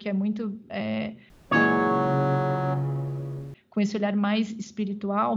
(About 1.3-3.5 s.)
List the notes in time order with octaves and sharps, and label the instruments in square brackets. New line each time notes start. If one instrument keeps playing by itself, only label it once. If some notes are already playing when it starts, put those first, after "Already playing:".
[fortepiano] A#2 E3 G#3 [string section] C#3 [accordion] F#3 [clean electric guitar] C#5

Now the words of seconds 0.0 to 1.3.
que é muito é,